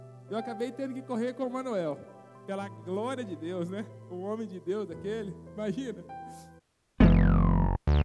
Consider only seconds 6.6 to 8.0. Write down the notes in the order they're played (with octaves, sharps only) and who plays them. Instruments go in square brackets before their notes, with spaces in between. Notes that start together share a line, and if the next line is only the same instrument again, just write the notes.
[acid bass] F#1 [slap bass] E3 G#3 B3
[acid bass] D2